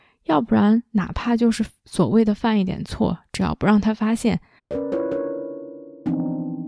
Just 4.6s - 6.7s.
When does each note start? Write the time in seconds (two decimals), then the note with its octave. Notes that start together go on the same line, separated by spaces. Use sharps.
4.71 C#4 A#4 B4 D5
4.92 E4 F4 B4 C#5
5.11 D4 A#4 C#5
6.06 E3 F3 B3 C4 D4 D#4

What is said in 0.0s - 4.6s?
要不然哪怕就是所谓的犯一点错，只要不让他发现，